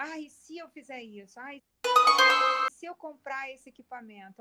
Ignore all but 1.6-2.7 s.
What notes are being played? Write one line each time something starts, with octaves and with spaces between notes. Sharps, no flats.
B4
D#6
C#6
C5
E6